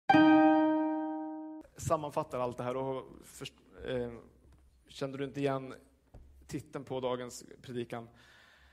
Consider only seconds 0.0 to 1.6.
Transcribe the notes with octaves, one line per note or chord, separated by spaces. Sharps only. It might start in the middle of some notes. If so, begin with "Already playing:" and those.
D#4 G5